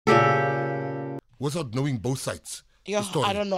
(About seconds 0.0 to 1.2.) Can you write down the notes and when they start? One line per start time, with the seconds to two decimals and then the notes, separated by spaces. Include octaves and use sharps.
0.07 A#2 C#3 G4 A4